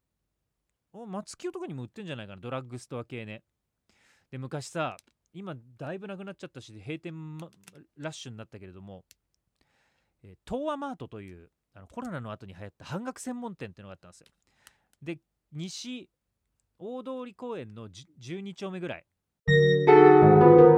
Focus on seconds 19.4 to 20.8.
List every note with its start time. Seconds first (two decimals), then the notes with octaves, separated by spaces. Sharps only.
19.48 D3 F#3 A#4 A#6
19.87 D#4 F#4 G#4 A4 F#5
20.22 G#2 D#3
20.41 B3 F4 C5
20.58 A#4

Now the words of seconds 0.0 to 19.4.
お松清とかにも売ってんじゃないかなドラッグストア系ね。で昔さ今だいぶなくなっちゃったし閉店ラッシュになったけれども、え、東和マートというあのコロナの後に流行った半額専門店っていうのがあったんですよ。で西 大通公園の12丁目ぐらい